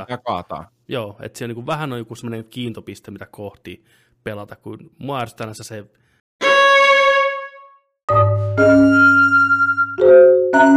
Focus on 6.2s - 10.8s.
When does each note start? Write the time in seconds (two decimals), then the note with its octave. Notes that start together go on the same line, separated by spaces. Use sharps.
6.41 C#5
8.09 G#2 D5 D#6
8.58 C#4 G#4 D#5 F6
9.98 F#4 G#4 C5
10.53 C#4 E5 A#5 F#6